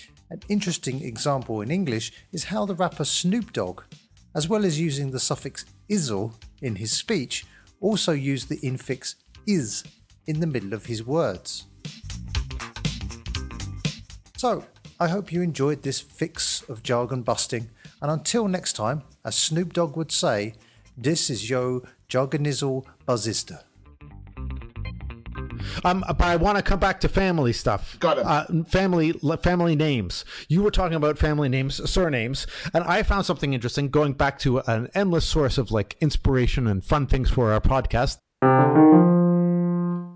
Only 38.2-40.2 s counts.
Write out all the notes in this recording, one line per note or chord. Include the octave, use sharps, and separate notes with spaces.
C3
D3
D#3
F3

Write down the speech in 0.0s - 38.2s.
An interesting example in English is how the rapper Snoop Dogg, as well as using the suffix izzle in his speech, also used the infix is in the middle of his words. So, I hope you enjoyed this fix of jargon busting, and until next time, as Snoop Dogg would say, this is yo jargonizzle buzzista. Um, but I want to come back to family stuff. Got it. Uh, family family names. You were talking about family names, surnames, and I found something interesting. Going back to an endless source of like inspiration and fun things for our podcast,